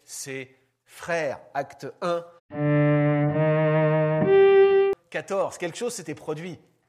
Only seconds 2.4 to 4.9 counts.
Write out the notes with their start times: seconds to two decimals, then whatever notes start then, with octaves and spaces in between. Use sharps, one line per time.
2.55 D3
3.32 D#3
4.25 G4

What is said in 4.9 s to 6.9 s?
14. Quelque chose s'était produit,